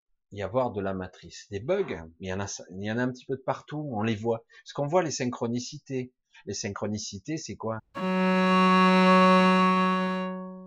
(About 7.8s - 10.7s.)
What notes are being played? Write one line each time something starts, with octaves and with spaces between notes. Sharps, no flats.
F#3 C#5